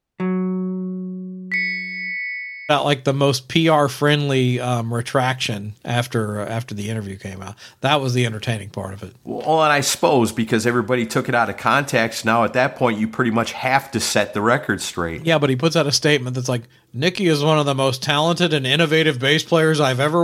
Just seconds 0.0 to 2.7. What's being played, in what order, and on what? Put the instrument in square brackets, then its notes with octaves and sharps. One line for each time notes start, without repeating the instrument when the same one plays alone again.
[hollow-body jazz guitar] F#3
[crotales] B6 C#7